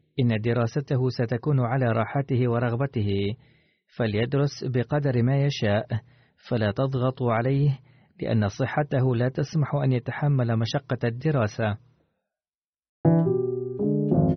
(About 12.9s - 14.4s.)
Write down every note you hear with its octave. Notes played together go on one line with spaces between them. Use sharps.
E3 D4
B2 G4
D3 G#3
G#1 F2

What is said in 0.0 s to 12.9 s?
إن دراسته ستكون على راحته ورغبته فليدرس بقدر ما يشاء فلا تضغطوا عليه لأن صحته لا تسمح أن يتحمل مشقة الدراسة.